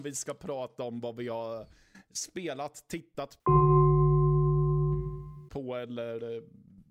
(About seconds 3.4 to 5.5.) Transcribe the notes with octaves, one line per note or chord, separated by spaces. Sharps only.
G#1 D3 F#4 C6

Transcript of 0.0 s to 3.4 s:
vi ska prata om vad vi har spelat, tittat